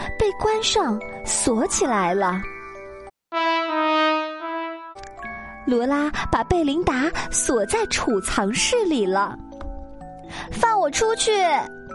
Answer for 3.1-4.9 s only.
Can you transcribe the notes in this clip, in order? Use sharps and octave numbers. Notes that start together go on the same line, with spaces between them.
E4
D#4
E4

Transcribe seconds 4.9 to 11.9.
罗拉把贝琳达锁在储藏室里了。放我出去！